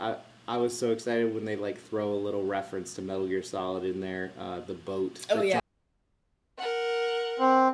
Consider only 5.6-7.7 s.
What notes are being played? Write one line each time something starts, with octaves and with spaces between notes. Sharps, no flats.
A#4 F#5
C4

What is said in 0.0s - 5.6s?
I, I was so excited when they like throw a little reference to Metal Gear Solid in there. Uh, the boat Oh, that yeah.